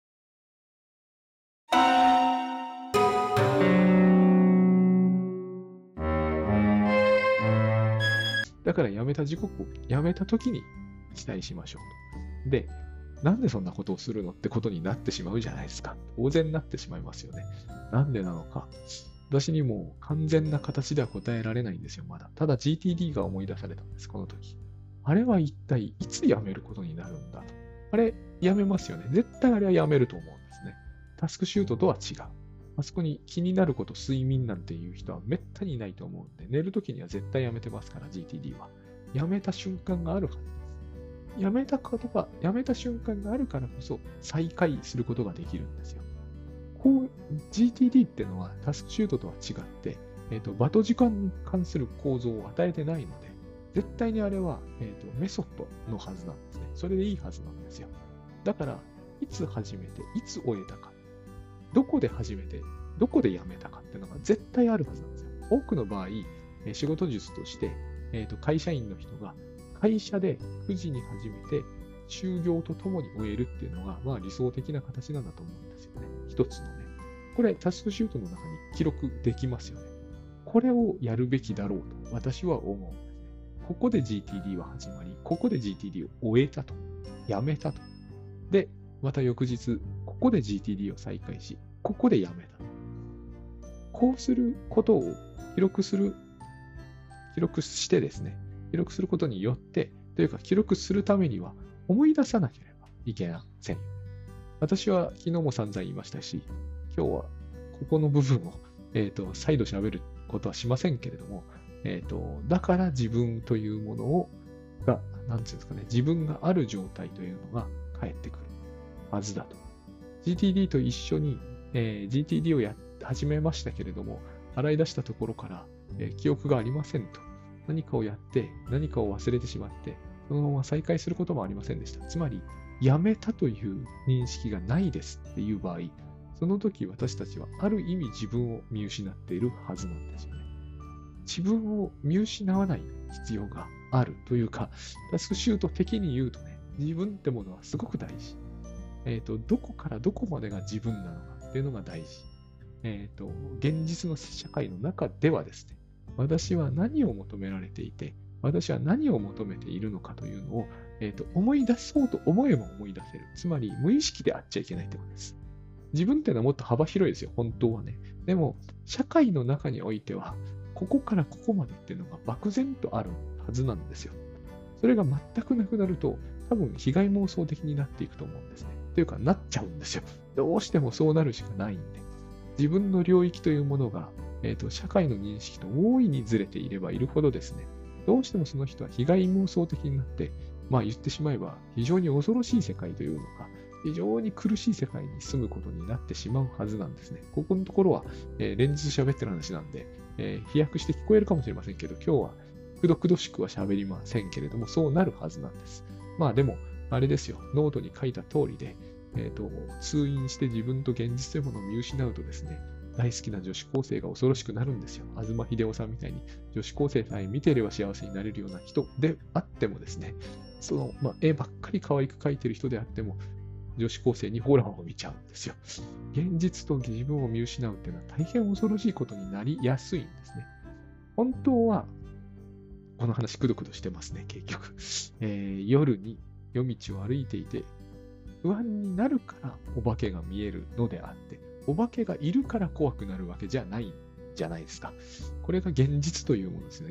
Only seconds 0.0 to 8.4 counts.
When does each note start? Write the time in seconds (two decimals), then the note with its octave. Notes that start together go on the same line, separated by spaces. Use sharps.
1.72 C4 E4 F#5 A#5
2.94 B3 G#4
3.37 C3 D4
3.61 F#3
5.97 D#2
6.43 G#2
6.86 C5
7.39 A2
8.00 G#6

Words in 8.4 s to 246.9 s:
だからやめた時刻を、やめた時に期待しましょうと。で、なんでそんなことをするのってことになってしまうじゃないですか。当然なってしまいますよね。なんでなのか。私にも完全な形では答えられないんですよ、まだ。ただ GTD が思い出されたんです、この時。あれは一体いつ辞めることになるんだと。あれ、やめますよね。絶対あれはやめると思うんですね。タスクシュートとは違う。あそこに気になること、睡眠なんていう人はめったにいないと思うんで、寝るときには絶対やめてますから、GTD は。やめた瞬間があるはずです。やめたことが、やめた瞬間があるからこそ再開することができるんですよ。こう、GTD ってのはタスクシュートとは違って、えっ、ー、と、バト時間に関する構造を与えてないので、絶対にあれは、えっ、ー、と、メソッドのはずなんですね。それでいいはずなんですよ。だから、いつ始めて、いつ終えたか、どこで始めて、どこで辞めたかっていうのが絶対あるはずなんですよ。多くの場合、仕事術として、えーと、会社員の人が会社で 9時に始めて、就業とともに終えるっていうのが、まあ理想的な形なんだと思うんですよね。一つのね。これ、タスクシュートの中に記録できますよね。これをやるべきだろうと私は思うんですね。ここで GTD は始まり、ここで GTD を終えたと。やめたと。で、また翌日、ここで GTD を再開し、ここでやめた。こうすることを記録する、記録してですね、記録することによって、というか記録するためには思い出さなければいけません。私は昨日も散々言いましたし、今日はここの部分を、え、ー、と、再度喋ることはしませんけれども、えっ、ー、と、だから自分というものを、が、なんていうんですかね、自分がある状態というのが返ってくるはずだと。GTD と一緒に、えー、GTD をや始めましたけれども、洗い出したところから、えー、記憶がありませんと。何かをやって、何かを忘れてしまって、そのまま再開することもありませんでした。つまり、やめたという認識がないですっていう場合、その時私たちはある意味自分を見失っているはずなんですよね。自分を見失わない必要があるというか、タスクシュート的に言うとね、自分ってものはすごく大事。え、ー、と、どこからどこまでが自分なのかっていうのが大事。え、ー、と、現実の社会の中ではですね、私は何を求められていて、私は何を求めているのかというのを、えーと、思い出そうと思えば思い出せる。つまり、無意識であっちゃいけないってことです。自分っていうのはもっと幅広いですよ、本当はね。でも、社会の中においては、ここからここまでっていうのが漠然とあるはずなんですよ。それが全くなくなると、多分被害妄想的になっていくと思うんですね。というか、なっちゃうんですよ。どうしてもそうなるしかないんで。自分の領域というものが、えーと、社会の認識と大いにずれていればいるほどですね、どうしてもその人は被害妄想的になって、まあ言ってしまえば非常に恐ろしい世界というのか、非常に苦しい世界に住むことになってしまうはずなんですね。ここのところは、えー、連日喋ってる話なんで、えー、飛躍して聞こえるかもしれませんけど、今日はくどくどしくは喋りませんけれども、そうなるはずなんです。まあでも、あれですよ、ノートに書いた通りで、えっ、ー、と、通院して自分と現実というものを見失うとですね、大好きな女子高生が恐ろしくなるんですよ。東秀夫さんみたいに女子高生さえ見てれば幸せになれるような人であってもですね、その、まあ、絵ばっかり可愛く描いてる人であっても、女子高生にホラーを見ちゃうんですよ。現実と自分を見失うっていうのは大変恐ろしいことになりやすいんですね。本当は、この話くどくどしてますね、結局。えー、夜に夜道を歩いていて、不安になるからお化けが見えるのであって、お化けがいるから怖くなるわけじゃないじゃないですか。これが現実というものですね。